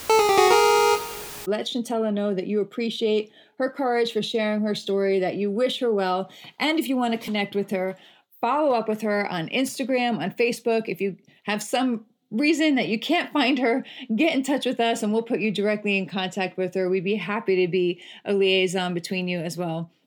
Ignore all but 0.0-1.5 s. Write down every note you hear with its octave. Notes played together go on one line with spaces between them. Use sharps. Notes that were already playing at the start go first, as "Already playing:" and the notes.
A4
G#4
G4
F#4 G#4
G#4 A#4